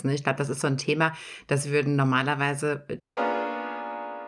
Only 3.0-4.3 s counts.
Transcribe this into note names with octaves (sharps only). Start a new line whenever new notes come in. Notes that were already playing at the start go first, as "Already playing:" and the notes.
A#3 B3 C#4 D4 F4 G#4